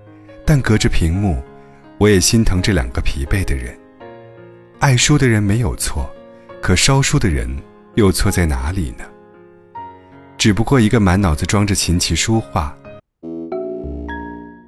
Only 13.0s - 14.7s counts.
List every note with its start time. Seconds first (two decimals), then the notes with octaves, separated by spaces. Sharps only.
13.22 E2
13.52 A#1 F#4 E5
13.84 C#2
14.09 A#5 G#6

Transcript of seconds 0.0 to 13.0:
但隔着屏幕，我也心疼这两个疲惫的人。爱书的人没有错，可烧书的人又错在哪里呢？只不过一个满脑子装着琴棋书画，